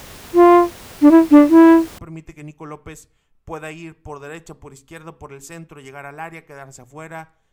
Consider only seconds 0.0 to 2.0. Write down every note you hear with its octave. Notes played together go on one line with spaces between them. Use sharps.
F4
D4
E4
D4
E4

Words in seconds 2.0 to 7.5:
permite que Nico López pueda ir por derecha, por izquierda, por el centro, llegar al área, quedarse afuera.